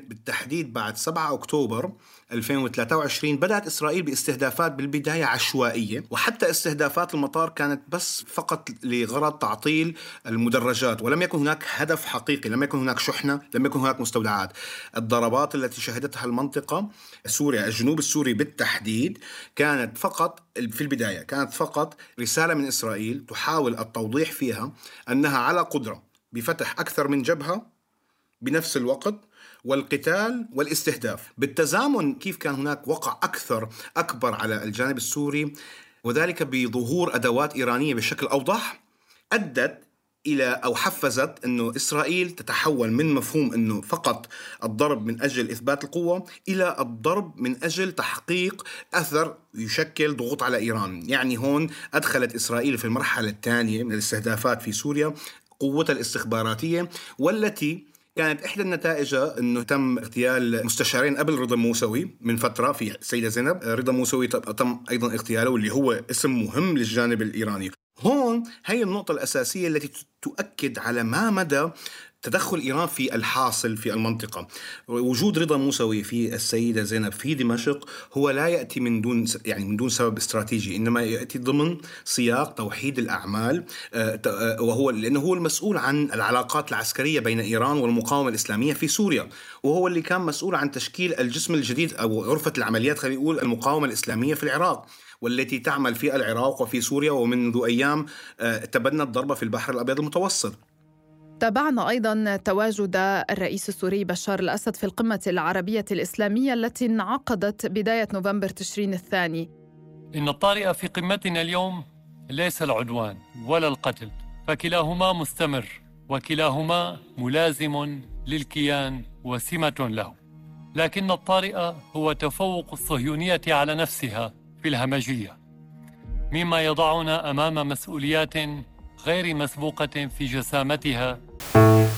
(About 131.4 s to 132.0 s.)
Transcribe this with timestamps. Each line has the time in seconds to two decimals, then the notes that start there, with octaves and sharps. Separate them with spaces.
131.55 A2